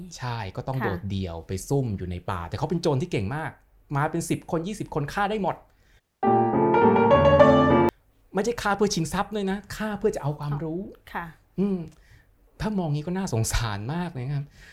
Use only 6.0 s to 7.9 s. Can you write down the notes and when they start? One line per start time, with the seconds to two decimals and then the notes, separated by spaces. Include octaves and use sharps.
6.23 A#2 A3 G4
6.52 C#3 F3 A3
6.74 A#4
6.81 A2 G3 A#3 A4
6.96 A#4
7.10 E2 D3 A3 C#5
7.25 C#5
7.39 F2 D3 A3 D5
7.69 C#3 F3 A#3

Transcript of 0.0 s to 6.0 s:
ใช่ก็ต้องโดดเดี่ยวไปซุ่มอยู่ในป่า แต่เขาเป็นโจรที่เก่งมาก มาเป็น 10 คน 20 คนฆ่าได้หมด